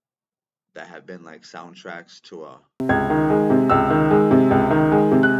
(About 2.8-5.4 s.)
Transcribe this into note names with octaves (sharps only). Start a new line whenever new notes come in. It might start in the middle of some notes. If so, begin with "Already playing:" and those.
Already playing: C3
C#2 G#6
D#3
G#3
C3
C#2 E6
D#3
G#3
C3
C#2
D#3
G#3
C3
F#6